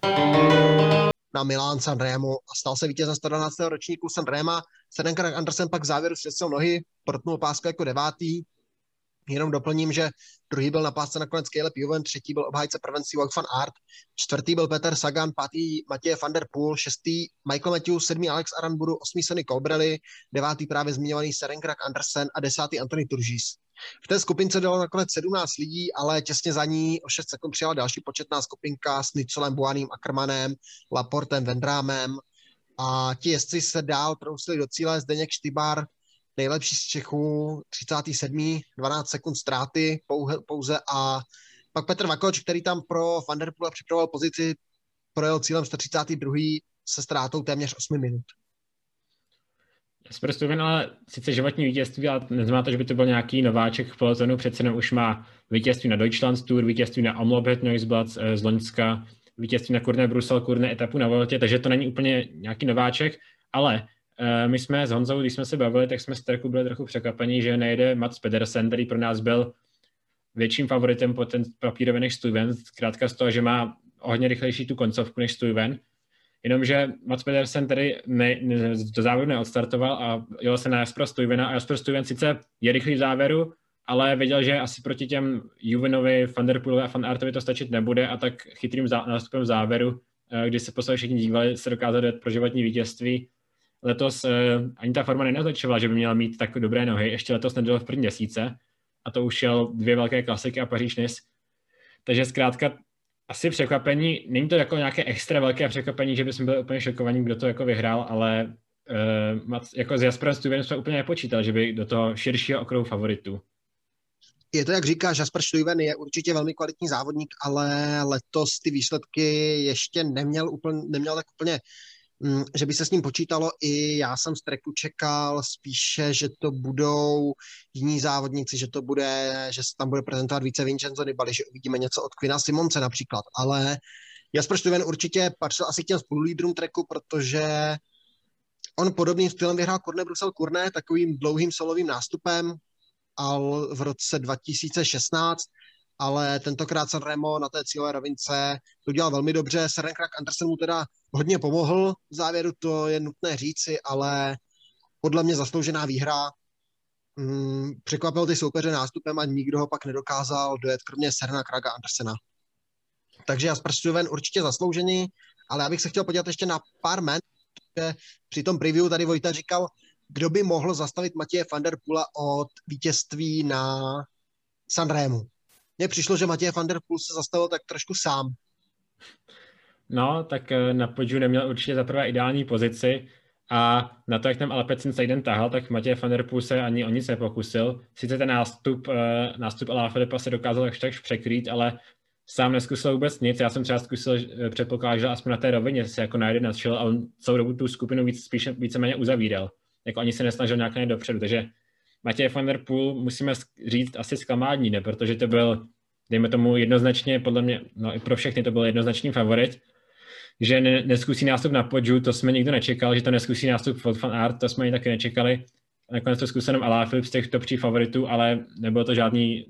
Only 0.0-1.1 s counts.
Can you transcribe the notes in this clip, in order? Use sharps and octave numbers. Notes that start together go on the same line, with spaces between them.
G3
D3
D#3
B4
G#3
G#3